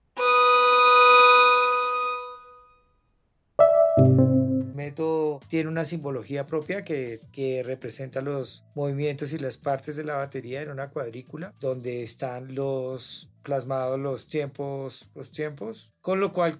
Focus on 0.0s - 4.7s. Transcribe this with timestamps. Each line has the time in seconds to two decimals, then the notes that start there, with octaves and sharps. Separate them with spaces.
0.18 B4 D#6
3.59 D5 E5
3.97 G#2 C3
4.18 C4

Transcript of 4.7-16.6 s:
método tiene una simbología propia que, que representa los movimientos y las partes de la batería en una cuadrícula donde están los plasmados los tiempos, los tiempos, con lo cual